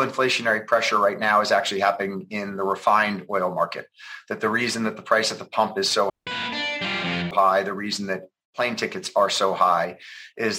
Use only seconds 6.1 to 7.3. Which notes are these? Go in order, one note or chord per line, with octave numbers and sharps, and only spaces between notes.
A#3 B4
D4
G3 F4
F2 F3